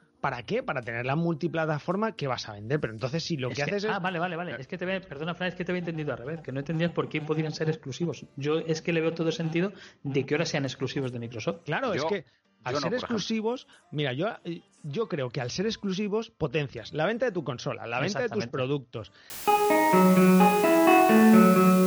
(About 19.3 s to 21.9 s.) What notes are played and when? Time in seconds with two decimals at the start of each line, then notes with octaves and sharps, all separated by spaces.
19.48 G#4
19.70 D#4
19.93 F#3
20.17 F#3
20.40 G#4
20.64 E4
20.87 F#4
21.09 A3
21.33 F#3
21.56 F#3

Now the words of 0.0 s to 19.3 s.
¿Para qué? Para tener la multiplataforma que vas a vender. Pero entonces si lo Es que, haces es... Ah, vale, vale, vale. Es que te ve, perdona, Fran, es que te había entendido al revés, que no entendías por qué podrían ser exclusivos. Yo es que le veo todo el sentido de que ahora sean exclusivos de Microsoft. Claro, es Yo- que al yo ser exclusivos, mira, yo, yo creo que al ser exclusivos potencias la venta de tu consola, la venta de tus productos,